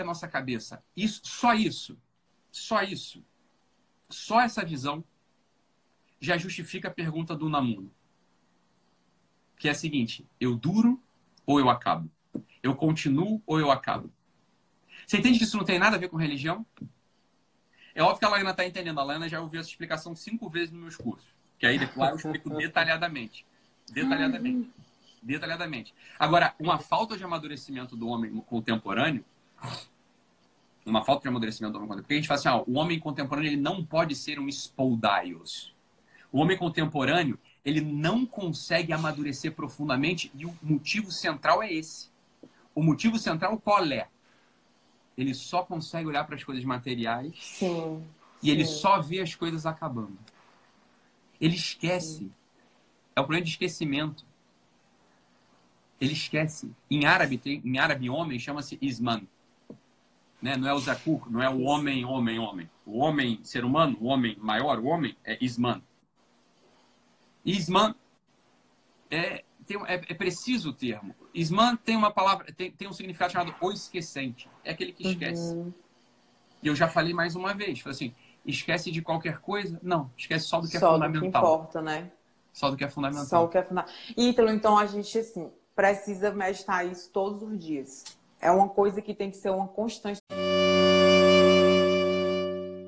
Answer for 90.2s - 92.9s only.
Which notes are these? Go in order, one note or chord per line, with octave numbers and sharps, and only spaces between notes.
F#2 D5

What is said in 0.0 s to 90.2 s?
a nossa cabeça. Isso, só isso. Só isso. Só essa visão já justifica a pergunta do Namuno. Que é a seguinte: eu duro ou eu acabo? Eu continuo ou eu acabo? Você entende que isso não tem nada a ver com religião? É óbvio que a Laiana está entendendo. A Laiana já ouviu essa explicação cinco vezes nos meus cursos. Que aí depois eu explico detalhadamente. Detalhadamente. Detalhadamente. Agora, uma falta de amadurecimento do homem contemporâneo, uma falta de amadurecimento do homem contemporâneo, porque a gente fala assim, ó, o homem contemporâneo ele não pode ser um spoldaios. O homem contemporâneo, ele não consegue amadurecer profundamente e o motivo central é esse. O motivo central qual é? Ele só consegue olhar para as coisas materiais Sim. e ele Sim. só vê as coisas acabando. Ele esquece. É o problema de esquecimento. Ele esquece. Em árabe, tem, em árabe homem chama-se isman. Né? Não é o zakur, não é o homem, homem, homem. O homem, ser humano, o homem maior, o homem, é isman. Isman é, tem, é, é preciso o termo. Isman tem uma palavra, tem, tem um significado chamado o esquecente. É aquele que esquece. Uhum. E eu já falei mais uma vez, falei assim, esquece de qualquer coisa? Não, esquece só do que é Só do que fundamental. importa, né? Só do que é fundamental. Só o que é fundamental. Ítalo, então a gente, assim, precisa meditar isso todos os dias. É uma coisa que tem que ser uma constante